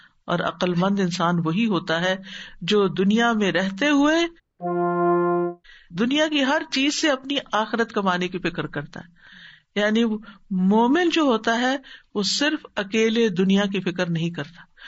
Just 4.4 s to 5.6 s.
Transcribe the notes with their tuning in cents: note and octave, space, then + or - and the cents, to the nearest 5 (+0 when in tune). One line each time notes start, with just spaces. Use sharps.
F3 +0 F4 +0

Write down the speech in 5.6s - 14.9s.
دنیا کی ہر چیز سے اپنی آخرت کمانے کی فکر کرتا ہے۔ یعنی مومن جو ہوتا ہے، وہ صرف اکیلے دنیا کی فکر نہیں کرتا۔